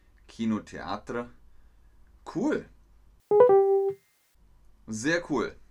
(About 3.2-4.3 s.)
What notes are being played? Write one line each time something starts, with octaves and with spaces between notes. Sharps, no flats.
G#4
B4
G4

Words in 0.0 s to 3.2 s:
Kinotheater. Cool.